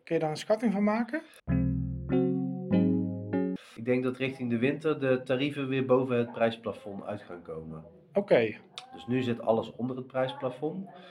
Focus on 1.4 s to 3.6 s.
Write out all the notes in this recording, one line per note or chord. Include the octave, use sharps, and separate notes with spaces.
C#2 C3 F3 G#3 C4
C#3 F#3 C4 F#4
G#2 F#3 C4 D#4 G#4
F#3 C#4 G#4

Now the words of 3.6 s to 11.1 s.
Ik denk dat richting de winter de tarieven weer boven het prijsplafond uit gaan komen. Oké. Dus nu zit alles onder het prijsplafond.